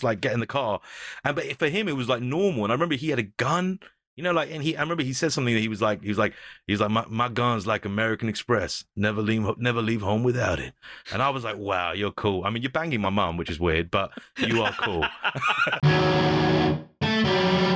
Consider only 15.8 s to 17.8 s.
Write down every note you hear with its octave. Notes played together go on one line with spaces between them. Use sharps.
D#2 F#3
A3 A5
F#3 G3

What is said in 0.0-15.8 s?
like get in the car, and but for him it was like normal. And I remember he had a gun, you know, like and he I remember he said something that he was like he was like he was like my, my gun's like American Express, never leave never leave home without it. And I was like, wow, you're cool. I mean, you're banging my mum, which is weird, but you are cool.